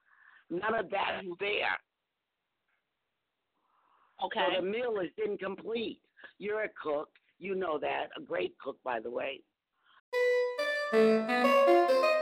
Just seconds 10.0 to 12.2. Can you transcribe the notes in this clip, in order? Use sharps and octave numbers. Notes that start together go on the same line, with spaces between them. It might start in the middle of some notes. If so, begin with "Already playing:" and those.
B4
D5
A3
B3
C#5
F4
C5
D#5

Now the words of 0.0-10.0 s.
None of that is there. okay. So the meal is incomplete. You're a cook. You know that. A great cook, by the way.